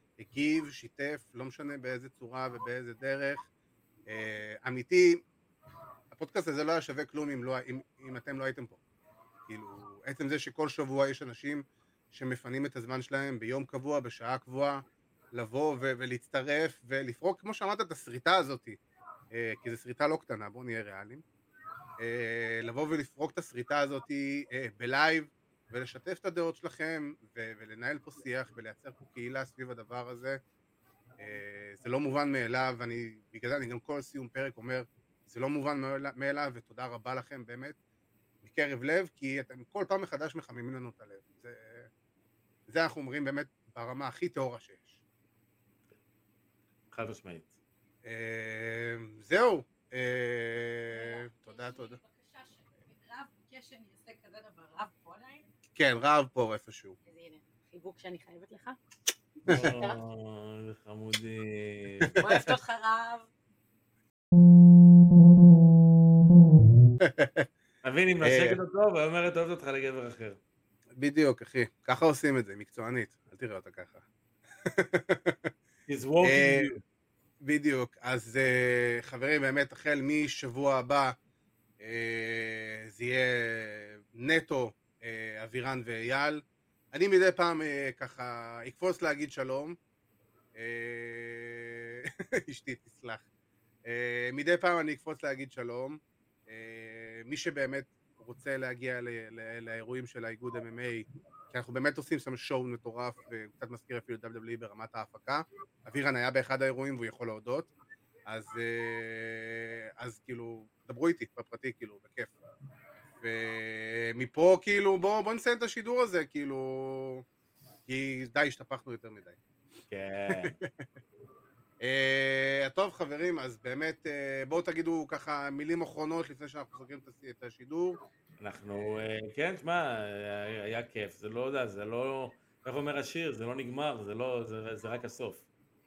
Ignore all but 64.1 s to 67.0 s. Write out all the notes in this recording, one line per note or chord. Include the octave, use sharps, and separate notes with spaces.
F3
F3
E3
F3
F3
E3
F3
E3
D#3
A2
A#2
B2